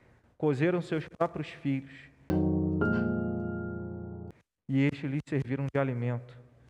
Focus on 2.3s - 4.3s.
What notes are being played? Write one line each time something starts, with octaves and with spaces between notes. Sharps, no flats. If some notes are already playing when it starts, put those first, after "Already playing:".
Already playing: F2 D#3 F#3
A#2 F3 G#3 F6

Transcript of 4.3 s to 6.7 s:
e estes lhes serviram de alimento